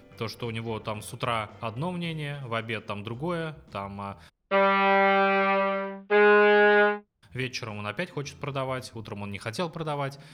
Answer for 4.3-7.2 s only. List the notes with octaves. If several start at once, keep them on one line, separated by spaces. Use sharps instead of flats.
G3
G#3